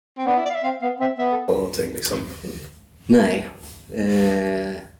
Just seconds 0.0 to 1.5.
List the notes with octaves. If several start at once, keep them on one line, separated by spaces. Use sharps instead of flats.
C4
B3 D4
E4
D5
F5
E5
C4 F5
B3 F5
C4 E5
B3 E5
A4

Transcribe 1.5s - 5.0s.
någonting liksom? Nej. Eh,